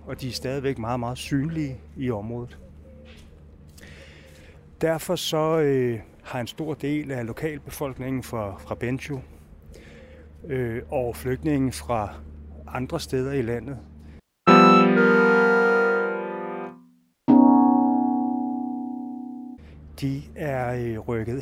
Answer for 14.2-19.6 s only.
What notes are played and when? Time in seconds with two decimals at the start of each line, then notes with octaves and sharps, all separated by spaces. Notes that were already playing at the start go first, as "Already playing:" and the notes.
14.47 F3 G3 B3 E6
14.97 A#4
17.28 B3 C#4 D#4